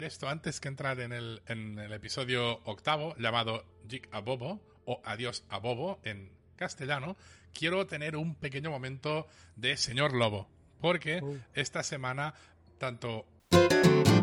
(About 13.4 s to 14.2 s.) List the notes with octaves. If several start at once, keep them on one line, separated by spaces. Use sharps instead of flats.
E4 F4 B4 C5
D4 F#4 C#5 D#5 E5
D3 F#3 A3 C4
F#2 A2 F3 G3 B3 D4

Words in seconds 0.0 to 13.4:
esto, antes que entrar en el, en el episodio octavo, llamado Jig a Bobo, o Adiós a Bobo en castellano, quiero tener un pequeño momento de señor Lobo. Porque Uh. esta semana, tanto